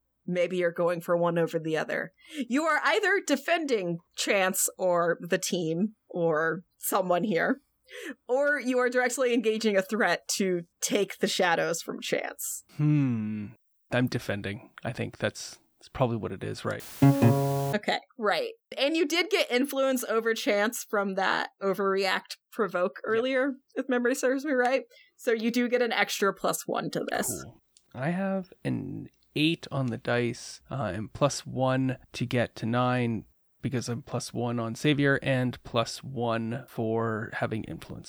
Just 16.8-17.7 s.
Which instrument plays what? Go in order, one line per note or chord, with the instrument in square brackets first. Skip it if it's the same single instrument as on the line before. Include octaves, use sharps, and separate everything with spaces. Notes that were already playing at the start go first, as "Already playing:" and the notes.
[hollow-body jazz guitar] C#3 [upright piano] C#4
[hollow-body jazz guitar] A#2 [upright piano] C#3